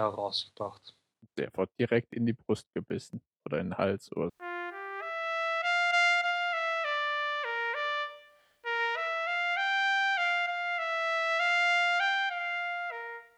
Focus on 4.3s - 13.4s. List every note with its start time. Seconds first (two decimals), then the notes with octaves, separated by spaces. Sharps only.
4.41 F4
4.72 G4
5.01 E5
5.63 F5
5.92 F5
6.23 F5
6.53 E5
6.84 D5
7.44 A#4
7.74 D5
8.65 A#4
8.96 E5
9.27 F5
9.57 G5
10.17 F5
10.48 F5
10.79 E5
11.40 F5
12.00 G5
12.30 F5
12.91 A#4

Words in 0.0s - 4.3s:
rausgebracht. Der wurde direkt in die Brust gebissen oder in den Hals oder